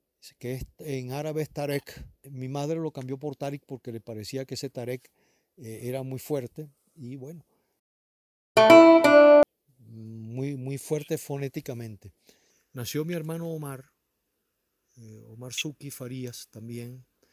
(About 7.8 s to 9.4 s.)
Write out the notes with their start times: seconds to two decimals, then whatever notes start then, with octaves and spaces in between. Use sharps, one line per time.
8.57 A3
8.70 E4
9.04 D4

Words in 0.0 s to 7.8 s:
que es, en árabe es Tarek. Mi madre lo cambió por Tarek porque le parecía que ese Tarek eh, era muy fuerte y bueno,